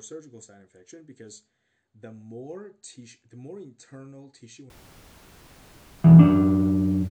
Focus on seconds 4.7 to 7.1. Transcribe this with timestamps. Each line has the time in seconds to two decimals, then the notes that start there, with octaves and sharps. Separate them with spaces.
6.04 B1 E2 E3
6.19 F#2 D4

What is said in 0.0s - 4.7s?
surgical site infection because the more tissue, the more internal tissue